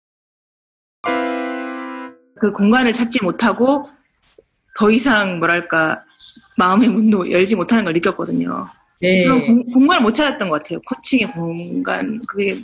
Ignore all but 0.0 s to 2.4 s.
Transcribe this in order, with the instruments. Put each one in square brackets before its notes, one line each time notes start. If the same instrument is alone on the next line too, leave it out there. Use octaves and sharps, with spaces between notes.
[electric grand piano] C4 E4 B4 F5 C6 D6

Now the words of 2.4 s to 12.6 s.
그 공간을 찾지 못하고 더 이상 뭐랄까 마음의 문도 열지 못하는 걸 느꼈거든요. 네. 그런 공, 공간을 못 찾았던 것 같아요. 코칭의 공간 그게